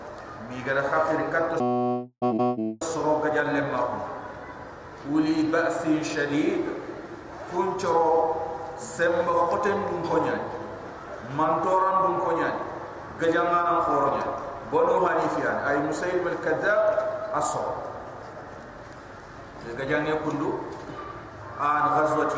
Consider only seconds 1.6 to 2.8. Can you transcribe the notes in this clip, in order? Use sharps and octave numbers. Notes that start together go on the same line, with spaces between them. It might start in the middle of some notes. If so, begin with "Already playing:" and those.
Already playing: B2
B2
A2
B2
A2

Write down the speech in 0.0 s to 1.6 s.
mi gara khafir katta